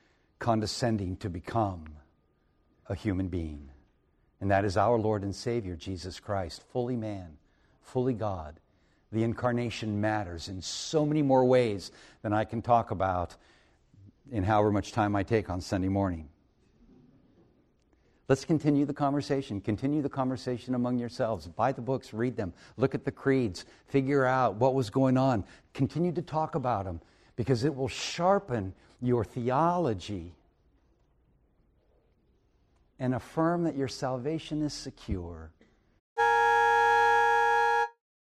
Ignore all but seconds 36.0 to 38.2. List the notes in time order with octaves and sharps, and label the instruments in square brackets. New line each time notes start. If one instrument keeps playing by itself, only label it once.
[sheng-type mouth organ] A#4 G#5